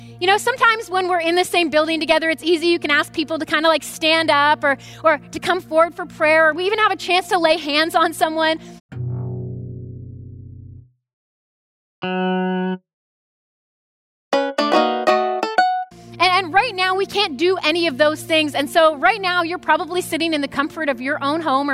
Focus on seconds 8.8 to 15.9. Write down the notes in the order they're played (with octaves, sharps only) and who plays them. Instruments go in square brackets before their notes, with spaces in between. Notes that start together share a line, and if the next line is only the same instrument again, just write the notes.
[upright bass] F#1 B2
[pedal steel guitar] F#3
[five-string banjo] C#4 B4
A3 D4 D5
A#3 D#4 F#4 B4
A3 F#4 D#5
A4
F#5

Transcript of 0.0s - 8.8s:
you know, sometimes when we're in the same building together, it's easy. You can ask people to kind of like stand up or, or to come forward for prayer, or we even have a chance to lay hands on someone.